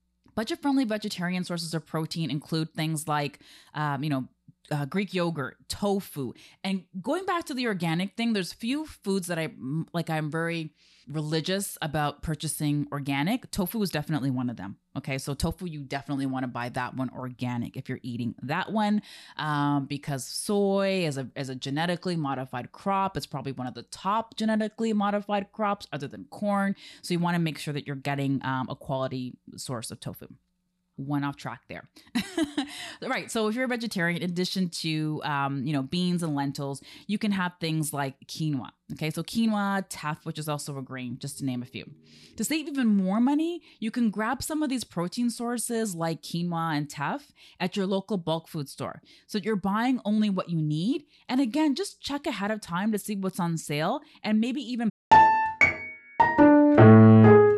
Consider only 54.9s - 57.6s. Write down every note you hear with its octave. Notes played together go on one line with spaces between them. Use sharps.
A5
C#7
A#5
D4
A2
G#4